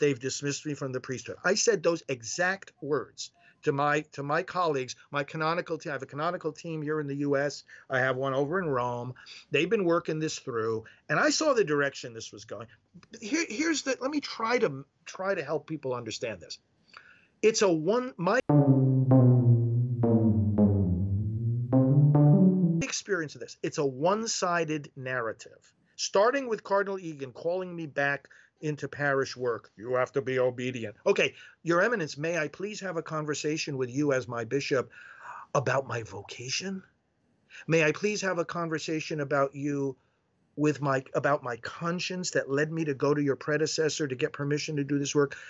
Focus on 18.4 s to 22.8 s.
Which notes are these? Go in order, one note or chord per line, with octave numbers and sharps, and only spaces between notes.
D3
C#3
C3
B2
C3
B2
A#2
B2
A#2
A#2
A2
G2
G#2
G#2
G2
F2
G2
A2
A#2
B2
C3
D3
D3
G3
F#3
E3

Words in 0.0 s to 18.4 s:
they've dismissed me from the priesthood. I said those exact words to my to my colleagues, my canonical team. I have a canonical team here in the U.S. I have one over in Rome. They've been working this through, and I saw the direction this was going. Here, here's the. Let me try to try to help people understand this. It's a one. My